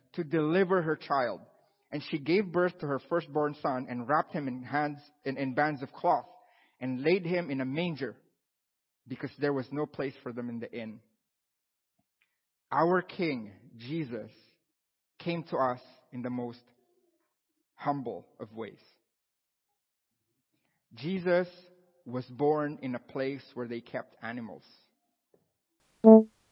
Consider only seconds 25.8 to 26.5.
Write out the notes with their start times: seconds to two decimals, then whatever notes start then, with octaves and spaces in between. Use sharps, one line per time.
26.05 A3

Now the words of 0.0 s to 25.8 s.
to deliver her child. And she gave birth to her firstborn son and wrapped him in hands, in, in bands of cloth and laid him in a manger because there was no place for them in the inn. Our King, Jesus, came to us in the most humble of ways. Jesus was born in a place where they kept animals.